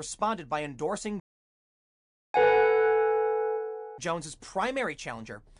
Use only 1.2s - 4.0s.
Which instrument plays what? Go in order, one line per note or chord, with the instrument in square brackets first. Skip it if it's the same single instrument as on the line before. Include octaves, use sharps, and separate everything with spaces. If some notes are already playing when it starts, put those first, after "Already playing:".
[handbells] A4 B4 F#5 G#5